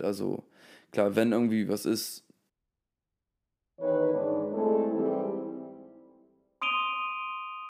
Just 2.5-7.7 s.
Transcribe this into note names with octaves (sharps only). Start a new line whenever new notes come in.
E2 D#3 E3 B4 C#5
G#2 D4
G#3 A3 C4 E4 A4
G#2 E3 G3 C4 E4
C6 D#6 D7 D#7 F7 G7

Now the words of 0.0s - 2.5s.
Also, klar, wenn irgendwie was ist